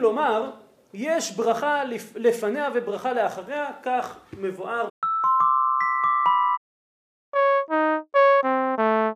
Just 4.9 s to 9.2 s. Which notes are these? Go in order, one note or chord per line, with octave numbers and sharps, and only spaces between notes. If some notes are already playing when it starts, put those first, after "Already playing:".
E6
C6
D6
B6
D6
B5
C#5
D#4
C#5
C4
A3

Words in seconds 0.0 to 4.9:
לומר, יש ברכה לפניה וברכה לאחריה, כך מבואר